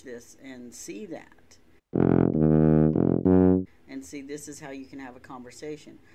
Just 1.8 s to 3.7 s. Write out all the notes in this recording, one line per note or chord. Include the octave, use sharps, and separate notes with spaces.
F1
D#2
F1
F#2